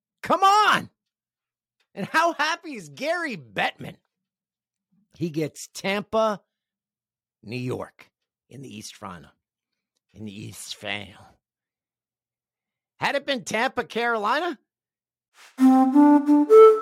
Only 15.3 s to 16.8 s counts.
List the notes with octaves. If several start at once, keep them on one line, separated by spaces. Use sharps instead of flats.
C4
D4
D4
A4